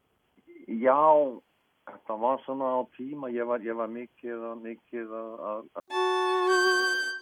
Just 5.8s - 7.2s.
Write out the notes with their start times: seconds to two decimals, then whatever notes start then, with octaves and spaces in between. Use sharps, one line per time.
5.90 F#4 A5
6.49 G6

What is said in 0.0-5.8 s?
já, þetta var svona á tíma ég var, ég var mikið, mikið að,